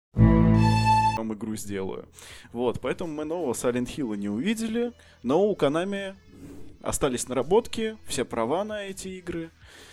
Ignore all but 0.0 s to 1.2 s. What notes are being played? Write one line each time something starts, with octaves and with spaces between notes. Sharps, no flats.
A1 E3
A5